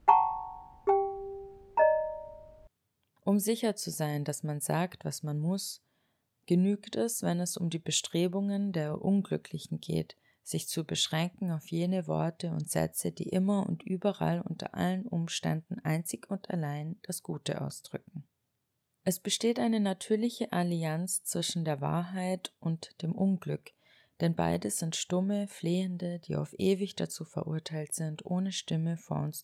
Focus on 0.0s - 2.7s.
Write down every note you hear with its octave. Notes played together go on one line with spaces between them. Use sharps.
F#5 G5 A5 A#5 C#6
G4 G5
D5 D#5 A#5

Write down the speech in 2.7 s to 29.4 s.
Um sicher zu sein, dass man sagt, was man muss, genügt es, wenn es um die Bestrebungen der Unglücklichen geht, sich zu beschränken auf jene Worte und Sätze, die immer und überall unter allen Umständen einzig und allein das Gute ausdrücken. Es besteht eine natürliche Allianz zwischen der Wahrheit und dem Unglück, denn beides sind stumme, Flehende, die auf ewig dazu verurteilt sind, ohne Stimme vor uns